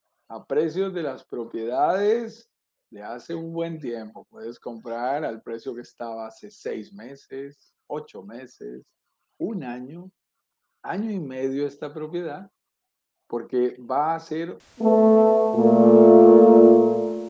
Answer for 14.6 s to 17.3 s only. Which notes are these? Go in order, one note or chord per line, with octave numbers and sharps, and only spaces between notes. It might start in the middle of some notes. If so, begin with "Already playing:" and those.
A3 B3
A#2 A3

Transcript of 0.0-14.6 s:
a precios de las propiedades de hace un buen tiempo. Puedes comprar al precio que estaba hace seis meses, ocho meses, un año, año y medio esta propiedad, porque va a ser